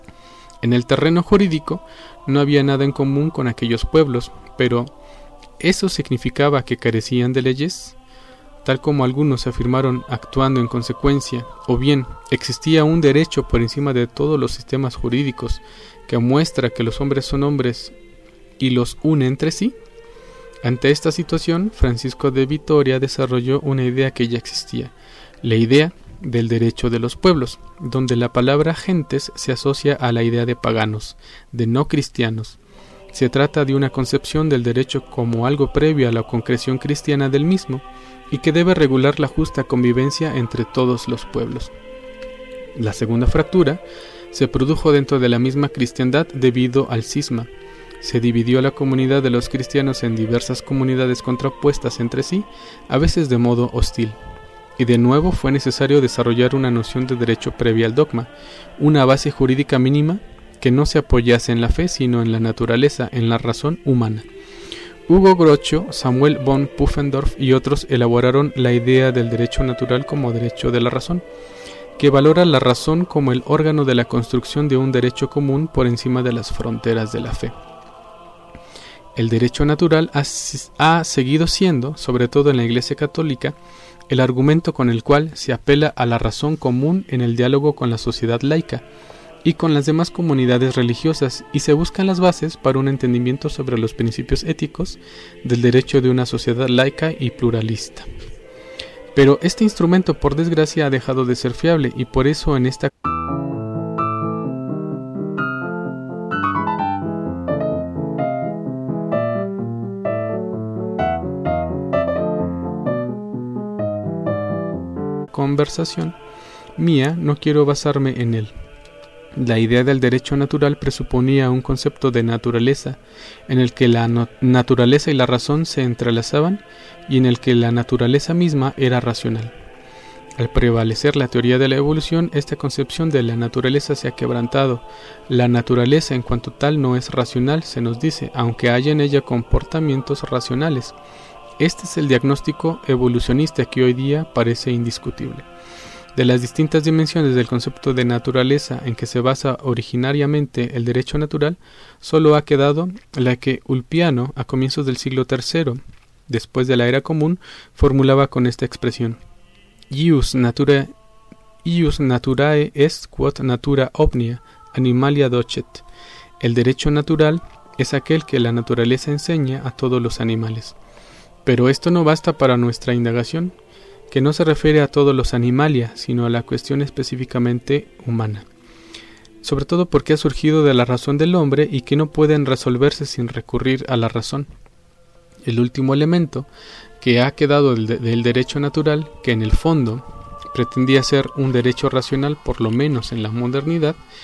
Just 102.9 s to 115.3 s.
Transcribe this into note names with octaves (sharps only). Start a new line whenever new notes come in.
E2 D6 E6
C#3 E3
A2
E3 A3
A2 D6 E6
E3 A3
C3
D#3 G3
C3
D#3 G3
C3 D#6 F6
F3 A3
C3
F3 A3
G2 E6 F#6
C#6 D#6
E3 G#3 B5 C#6
A5 B5
G2 G5 A5
E3 G#3
F2
C#3 E3 A3 D5
D#5
F2
C#3 E3 A3
C3 D#5 F5
E3 G#3
C3
E3 G#3
A#2 D5 E5
G3
A#2
G3
A2 D5 E5
F#3 A3
A2
F#3 A3
E2 E5 F#5
C#3 F#3
E2 D#5 F5
C#3 F#3
F2 D5 E5
D5
D3 F3 A3 D#5
F2
D3 F3 A3
B2 D5
G#3
B2
G#3
G#2 D#5
E3 G3
G#2 D5
E3 G3
F2
D3 G3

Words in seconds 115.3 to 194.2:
conversación mía no quiero basarme en él. La idea del derecho natural presuponía un concepto de naturaleza en el que la naturaleza y la razón se entrelazaban y en el que la naturaleza misma era racional. Al prevalecer la teoría de la evolución, esta concepción de la naturaleza se ha quebrantado. La naturaleza en cuanto tal no es racional, se nos dice, aunque haya en ella comportamientos racionales. Este es el diagnóstico evolucionista que hoy día parece indiscutible. De las distintas dimensiones del concepto de naturaleza en que se basa originariamente el derecho natural, solo ha quedado la que Ulpiano, a comienzos del siglo III, después de la era común, formulaba con esta expresión ius, natura, ius naturae est quod natura omnia animalia docet. El derecho natural es aquel que la naturaleza enseña a todos los animales. Pero esto no basta para nuestra indagación, que no se refiere a todos los animalia, sino a la cuestión específicamente humana. Sobre todo porque ha surgido de la razón del hombre y que no pueden resolverse sin recurrir a la razón. El último elemento que ha quedado del, derecho natural, que en el fondo pretendía ser un derecho racional, por lo menos en la modernidad,